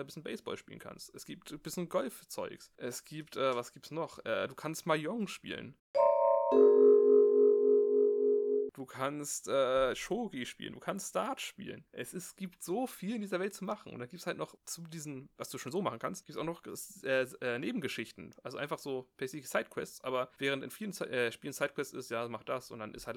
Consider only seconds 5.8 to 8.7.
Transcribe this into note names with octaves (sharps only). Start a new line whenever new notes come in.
C#5 D5 E5 A#5 C6
C4 F#4 G#4 A#4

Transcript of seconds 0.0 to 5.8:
bisschen Baseball spielen kannst. Es gibt ein bisschen Golf-Zeugs. Es gibt, äh, was gibt's noch? Äh, du kannst Mahjong spielen.